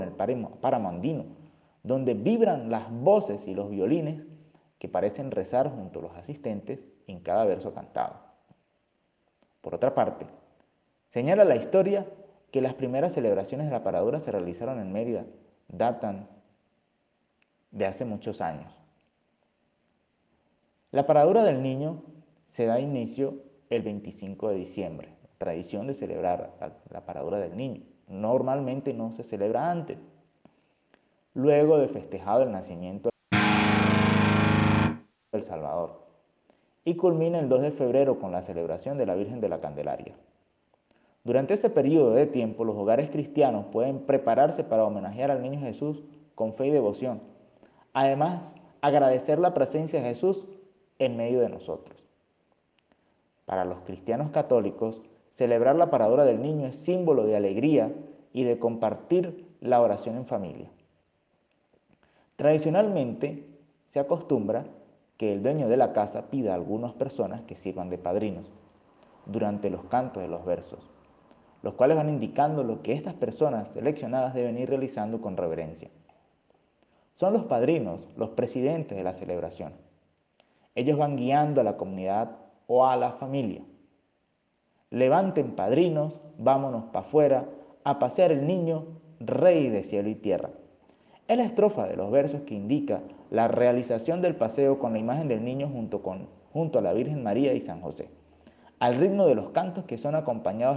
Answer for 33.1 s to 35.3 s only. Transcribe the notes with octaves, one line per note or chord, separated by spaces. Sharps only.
D#2 G#2